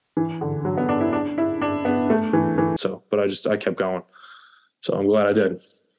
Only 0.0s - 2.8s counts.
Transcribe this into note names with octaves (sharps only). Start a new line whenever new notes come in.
E3
D3
F#3
B3
D4
E4
D4
E4
D4
B3
A3
E3
E3